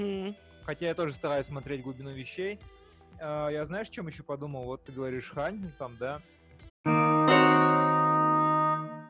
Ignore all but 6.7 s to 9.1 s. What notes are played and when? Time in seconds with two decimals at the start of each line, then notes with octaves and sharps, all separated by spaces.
6.86 D#3 A#3 D#4
7.28 C4 F#4 C#5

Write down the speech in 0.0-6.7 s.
Mm-hmm. Хотя я тоже стараюсь смотреть глубину вещей. А, я знаешь, чем еще подумал? Вот ты говоришь Хань, там, да?